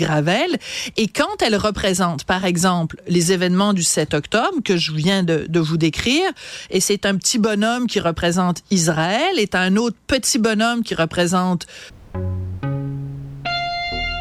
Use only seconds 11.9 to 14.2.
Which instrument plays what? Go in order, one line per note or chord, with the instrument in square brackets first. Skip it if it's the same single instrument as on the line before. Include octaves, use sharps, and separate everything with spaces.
[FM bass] F#2
C#3
[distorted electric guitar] F5
[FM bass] E1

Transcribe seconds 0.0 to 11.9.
Gravel. Et quand elle représente, par exemple, les événements du 7 octobre que je viens de, de vous décrire, et c'est un petit bonhomme qui représente Israël, et un autre petit bonhomme qui représente